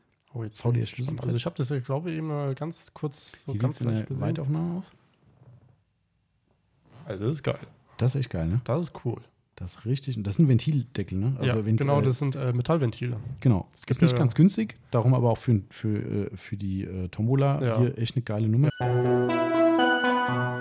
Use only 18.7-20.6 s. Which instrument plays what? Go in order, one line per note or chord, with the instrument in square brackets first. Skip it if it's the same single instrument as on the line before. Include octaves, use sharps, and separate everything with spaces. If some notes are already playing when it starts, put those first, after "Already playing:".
Already playing: [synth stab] F#6
B2
B2
E4
E4
B3 F#6
B3
B2